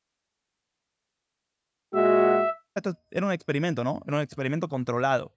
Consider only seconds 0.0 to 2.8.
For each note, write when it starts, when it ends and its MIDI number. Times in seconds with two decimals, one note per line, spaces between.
1.94 2.43 46
1.94 2.43 56
1.94 2.43 66
1.94 2.50 76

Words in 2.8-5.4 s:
Esto era un experimento, ¿no? Era un experimento controlado.